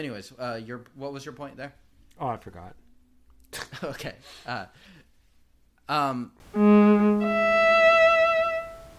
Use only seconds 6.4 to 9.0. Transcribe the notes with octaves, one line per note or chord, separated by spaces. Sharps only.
G#3
E5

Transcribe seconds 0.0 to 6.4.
anyways, uh, your what was your point there? Oh, I forgot. okay. Uh, um,